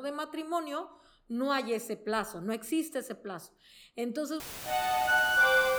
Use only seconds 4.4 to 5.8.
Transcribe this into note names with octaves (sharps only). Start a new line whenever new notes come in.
D#5 F#5 A5
F#6
C5 G5 D6